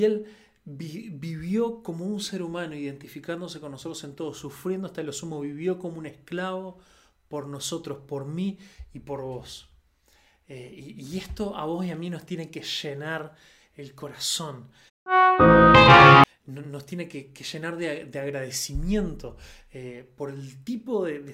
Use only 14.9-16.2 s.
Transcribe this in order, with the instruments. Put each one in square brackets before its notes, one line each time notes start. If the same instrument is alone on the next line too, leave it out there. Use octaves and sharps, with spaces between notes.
[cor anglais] F#4
[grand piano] A1 C5 D#6 [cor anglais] D#4
[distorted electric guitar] C5 [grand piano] G#5
[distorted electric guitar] C#3 [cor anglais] F4 [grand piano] G5 C#6 D6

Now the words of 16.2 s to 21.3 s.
nos tiene que, llenar de, agradecimiento eh, por el tipo de,